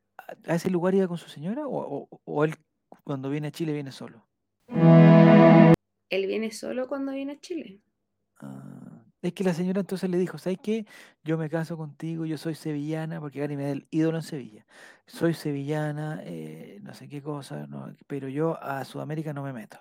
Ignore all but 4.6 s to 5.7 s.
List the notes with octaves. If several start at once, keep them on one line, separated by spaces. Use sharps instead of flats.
E3 G#3 B3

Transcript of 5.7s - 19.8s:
Él viene solo cuando viene a Chile. Ah, es que la señora entonces le dijo, ¿sabes qué? Yo me caso contigo, yo soy sevillana, porque Gary Medel, ídolo en Sevilla. Soy sevillana, eh, no sé qué cosa, no, pero yo a Sudamérica no me meto,